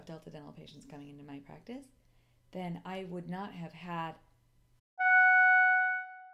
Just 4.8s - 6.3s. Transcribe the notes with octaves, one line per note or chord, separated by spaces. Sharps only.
F#5